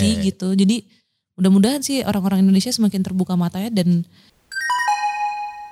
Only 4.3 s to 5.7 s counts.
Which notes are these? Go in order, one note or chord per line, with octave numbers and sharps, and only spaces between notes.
G6
A#6
B5
A#6
G#5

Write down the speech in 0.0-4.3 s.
sih gitu jadi mudah-mudahan sih orang-orang Indonesia semakin terbuka matanya dan